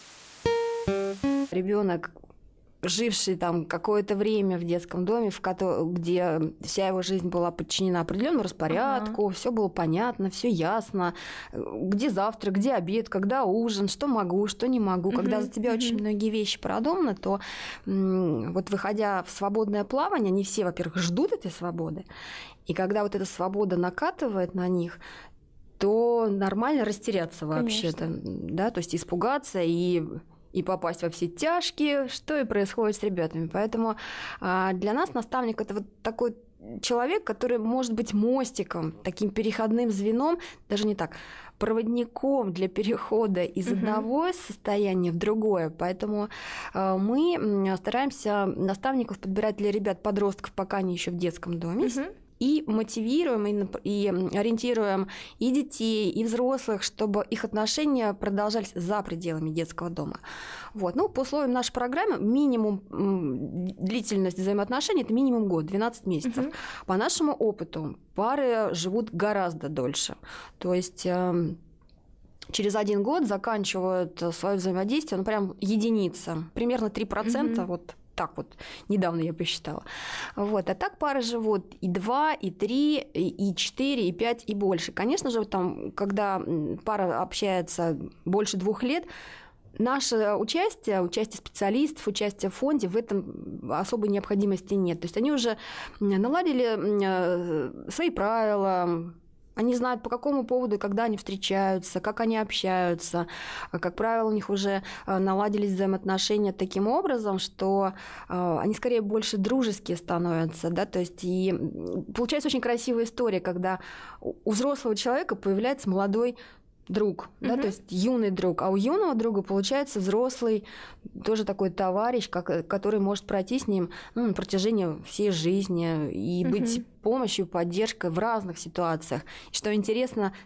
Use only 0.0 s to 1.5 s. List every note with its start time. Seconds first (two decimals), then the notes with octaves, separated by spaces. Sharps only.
0.46 A#4
0.88 G3
1.24 C#4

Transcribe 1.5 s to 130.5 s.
ребенок живший там какое-то время в детском доме, в котором, где вся его жизнь была подчинена определенному распорядку, ага. все было понятно, все ясно, где завтрак, где обед, когда ужин, что могу, что не могу. Угу, Когда за тебя угу. очень многие вещи продуманы, то вот выходя в свободное плавание, они все, во-первых, ждут этой свободы, и когда вот эта свобода накатывает на них, то нормально растеряться вообще-то, да, то есть испугаться и и попасть во все тяжкие, что и происходит с ребятами. Поэтому а, для нас наставник это вот такой человек, который может быть мостиком, таким переходным звеном, даже не так, проводником для перехода из угу. одного состояния в другое. Поэтому а, мы стараемся наставников подбирать для ребят подростков, пока они еще в детском доме. Угу и мотивируем, и, ориентируем и детей, и взрослых, чтобы их отношения продолжались за пределами детского дома. Вот. Ну, по условиям нашей программы, минимум длительность взаимоотношений– это минимум год, 12 месяцев. Угу. По нашему опыту пары живут гораздо дольше. То есть эм, через один год заканчивают свое взаимодействие, ну, прям единица, примерно 3% угу. вот так вот, недавно я посчитала. Вот. А так пары живут и 2, и 3, и 4, и 5, и больше. Конечно же, там, когда пара общается больше двух лет, Наше участие, участие специалистов, участие в фонде в этом особой необходимости нет. То есть они уже наладили э, свои правила, они знают, по какому поводу и когда они встречаются, как они общаются. Как правило, у них уже э, наладились взаимоотношения таким образом, что э, они скорее больше дружеские становятся. Да? То есть и получается очень красивая история, когда у взрослого человека появляется молодой друг, угу. да, то есть юный друг, а у юного друга получается взрослый, тоже такой товарищ, как, который может пройти с ним ну, на протяжении всей жизни и угу. быть помощью, поддержкой в разных ситуациях. И что интересно,